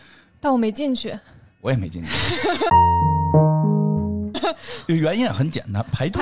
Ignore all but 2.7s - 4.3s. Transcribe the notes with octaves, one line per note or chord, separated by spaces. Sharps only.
F2 A#5
D#3
D#3
G#3
F2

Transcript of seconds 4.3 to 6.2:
原因也很简单，排队。